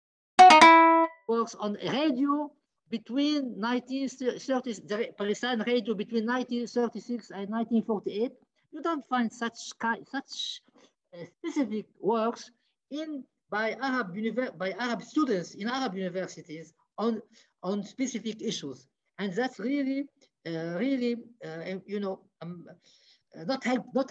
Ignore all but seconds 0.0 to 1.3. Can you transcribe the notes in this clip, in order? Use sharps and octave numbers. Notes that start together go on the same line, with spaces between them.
F#4
D#4
E4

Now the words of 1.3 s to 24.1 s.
works on radio between 1930, the Palestine radio between 1936 and 1948, you don't find such such uh, specific works in by Arab by Arab students in Arab universities on on specific issues, and that's really uh, really uh, you know um, not help not